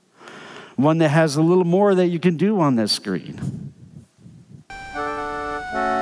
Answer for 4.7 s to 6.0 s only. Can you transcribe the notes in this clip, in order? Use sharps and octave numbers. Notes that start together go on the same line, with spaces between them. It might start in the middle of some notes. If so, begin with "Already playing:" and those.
Already playing: G5
D4 A4 F#5
G5
F#5
A3 C#4 F#4 A4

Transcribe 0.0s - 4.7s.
one that has a little more that you can do on this screen.